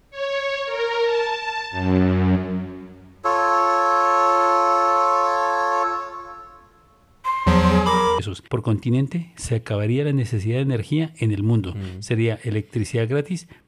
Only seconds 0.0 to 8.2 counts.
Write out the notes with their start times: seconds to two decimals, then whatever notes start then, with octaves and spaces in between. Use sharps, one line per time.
0.11 C#5
0.66 A#4
1.04 A5
1.71 F#2
3.25 F4 A4 C#5
7.25 C6
7.47 E2 F3 F#3
7.70 G#4
7.86 A#4 B5 D6